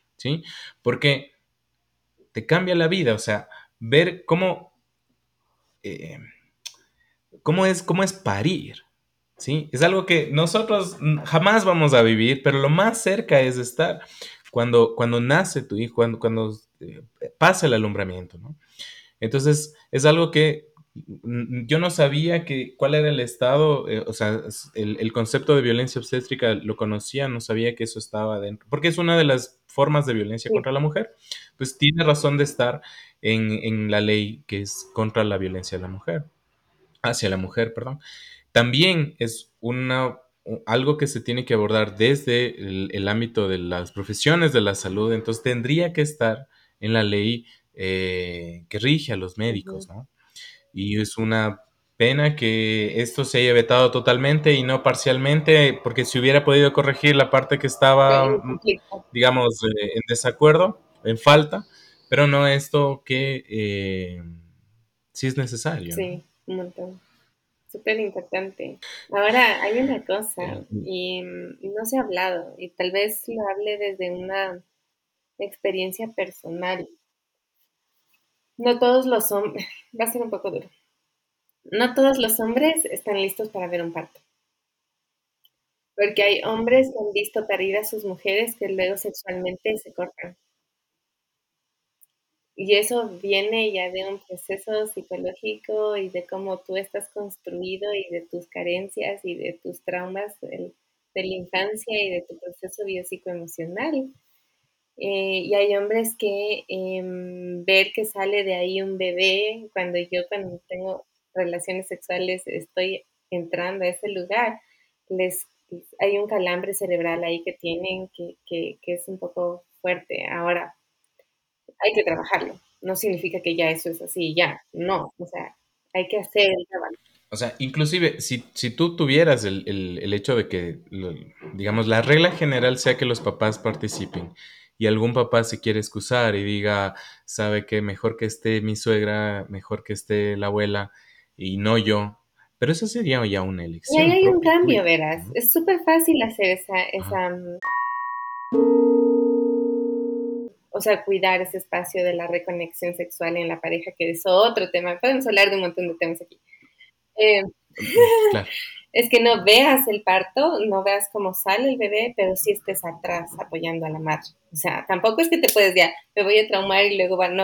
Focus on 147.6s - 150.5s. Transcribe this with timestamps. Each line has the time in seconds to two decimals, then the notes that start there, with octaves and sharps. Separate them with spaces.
147.62 B5 C#6 A#6
148.52 B3 C#4 A4 A#4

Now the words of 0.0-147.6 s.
¿sí? Porque te cambia la vida, o sea, ver cómo, em, cómo, es, cómo es parir, ¿sí? Es algo que nosotros jamás vamos a vivir, pero lo más cerca es estar cuando, cuando nace tu hijo, cuando, cuando pasa el alumbramiento, ¿no? Entonces, es algo que yo no sabía que, cuál era el estado, eh, o sea, el, concepto de violencia obstétrica lo conocía, no sabía que eso estaba dentro, porque es una de las formas de violencia contra la mujer, pues tiene razón de estar en, en la ley que es contra la violencia de la mujer, hacia la mujer, perdón. También es una algo que se tiene que abordar desde el, el, ámbito de las profesiones de la salud, entonces tendría que estar en la ley eh, que rige a los médicos, ¿no? Y es una pena que esto se haya vetado totalmente y no parcialmente, porque si hubiera podido corregir la parte que estaba, digamos, eh, en desacuerdo, en falta, pero no esto que eh, sí es necesario. Sí, un montón. Súper importante. Ahora, hay una cosa, y no se ha hablado, y tal vez lo hable desde una experiencia personal. No todos los hombres, va a ser un poco duro. No todos los hombres están listos para ver un parto. Porque hay hombres que han visto parir a sus mujeres que luego sexualmente se cortan. Y eso viene ya de un proceso psicológico y de cómo tú estás construido y de tus carencias y de tus traumas de, la infancia y de tu proceso biopsicoemocional. Eh, y hay hombres que em, ver que sale de ahí un bebé, cuando yo cuando tengo relaciones sexuales estoy entrando a ese lugar, les hay un calambre cerebral ahí que tienen que, que, que es un poco fuerte. Ahora, hay que trabajarlo. No significa que ya eso es así, ya. No, o sea, hay que hacer el trabajo. O sea, inclusive, si, si tú tuvieras el, el, el hecho de que, digamos, la regla general sea que los papás participen y algún papá se quiere excusar y diga, sabe que mejor que esté mi suegra, mejor que esté la abuela y no yo, pero eso sería ya una elección. Y ahí hay un cambio, verás. Es súper fácil hacer esa, esa